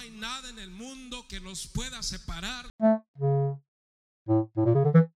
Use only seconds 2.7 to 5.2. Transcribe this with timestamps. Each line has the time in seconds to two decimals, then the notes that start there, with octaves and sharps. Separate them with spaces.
2.82 A3
3.18 C#3
4.29 A2
4.57 A2
4.65 A#2
4.75 C#3
4.85 D3
4.94 E3